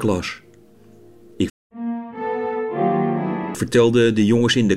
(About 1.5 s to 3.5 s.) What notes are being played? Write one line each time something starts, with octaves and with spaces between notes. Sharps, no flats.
A#3
B3 A4
D#3 F3 F#3 A#3 F4 G4
F#3 A3 B3 D4 E4 G#4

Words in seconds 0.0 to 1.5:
klas. Ik